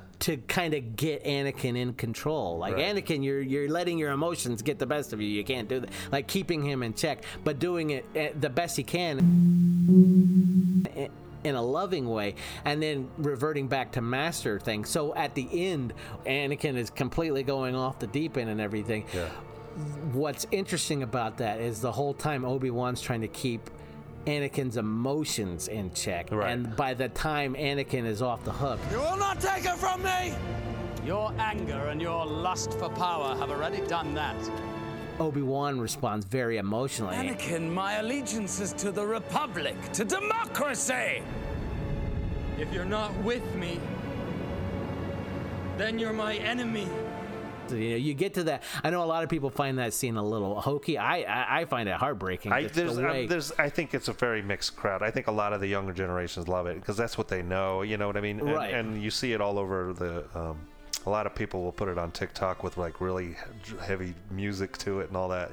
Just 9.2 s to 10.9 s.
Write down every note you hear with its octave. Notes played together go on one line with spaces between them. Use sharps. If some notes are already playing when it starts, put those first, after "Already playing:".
Already playing: F3
F#3